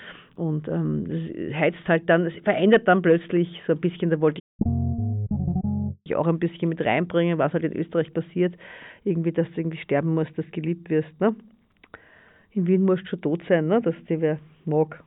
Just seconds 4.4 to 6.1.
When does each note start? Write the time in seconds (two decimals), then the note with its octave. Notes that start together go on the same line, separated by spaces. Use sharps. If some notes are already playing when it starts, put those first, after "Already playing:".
4.61 G#3
4.65 F2 C3 A#3
4.98 G#2
5.31 F2 C#3 G#3
5.39 F#3
5.47 F3
5.55 F#3
5.63 F#2 C#3 G#3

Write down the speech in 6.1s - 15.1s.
ich auch ein bisschen mit reinbringen, was halt in Österreich passiert. Irgendwie, dass du irgendwie sterben musst, dass du geliebt wirst. Ne? In Wien musst du schon tot sein, ne? dass dir wer mag.